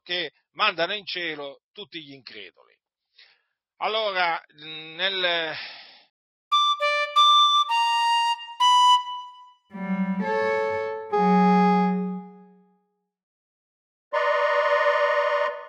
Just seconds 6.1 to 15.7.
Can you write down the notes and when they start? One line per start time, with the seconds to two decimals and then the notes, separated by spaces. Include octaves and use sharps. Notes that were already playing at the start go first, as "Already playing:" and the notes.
6.52 D6
6.80 D5
7.16 D6
7.69 A#5
8.60 B5
9.74 F#3 G3
10.23 A4 C#5
11.13 F#3 G#4
14.13 B4 D5 D#5 A#5 C6 C#6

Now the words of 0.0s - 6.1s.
che mandano in cielo tutti gli increduli. Allora, nel,